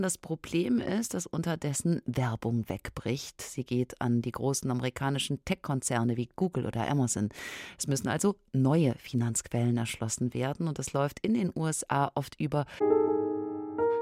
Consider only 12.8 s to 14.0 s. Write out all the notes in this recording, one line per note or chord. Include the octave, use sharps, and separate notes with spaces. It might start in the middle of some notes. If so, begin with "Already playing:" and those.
Already playing: D#4 G4 G#4
A4
G#4
A#4